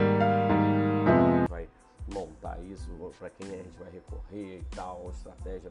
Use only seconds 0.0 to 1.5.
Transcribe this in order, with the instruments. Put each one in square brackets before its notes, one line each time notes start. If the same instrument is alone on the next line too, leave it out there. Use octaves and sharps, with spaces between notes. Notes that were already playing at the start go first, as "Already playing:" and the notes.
Already playing: [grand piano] G#2 D#3 G3 A#3
F5
G#2 D#3 G3 A#3
F2 C3 F3 G#3 B3 E5